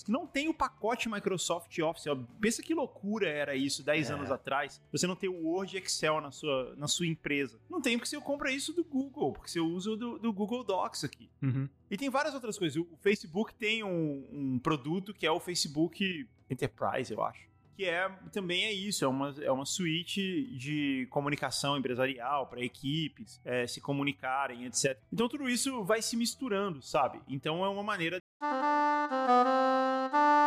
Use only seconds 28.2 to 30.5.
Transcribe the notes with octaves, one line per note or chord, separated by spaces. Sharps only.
D4
C4
D4
C4
B3
C4
D4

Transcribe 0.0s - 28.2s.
que não tem o pacote Microsoft Office. Pensa que loucura era isso 10 é. anos atrás. Você não tem o Word e Excel na sua, na sua empresa. Não tem porque você compra isso do Google, porque você usa o do, do Google Docs aqui. Uhum. E tem várias outras coisas. O Facebook tem um, um produto que é o Facebook Enterprise, eu acho que é também é isso, é uma, é uma suíte de comunicação empresarial para equipes é, se comunicarem, etc. Então tudo isso vai se misturando, sabe? Então é uma maneira